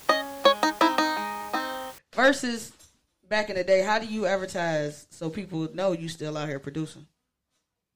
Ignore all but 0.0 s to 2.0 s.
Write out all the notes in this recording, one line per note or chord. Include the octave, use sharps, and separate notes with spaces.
C#4 D#5
G#3 C#5
D#4
C4 D#4 E4
D#4
G#3
C4 D#4